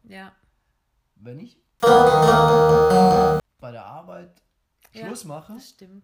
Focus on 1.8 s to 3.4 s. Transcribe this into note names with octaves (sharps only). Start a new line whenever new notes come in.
A#3
D#2 B3
D#3
A3
D#2 A#3
D#2
D#2
F#3
D#2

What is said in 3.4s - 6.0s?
bei der Arbeit Schluss ja, mache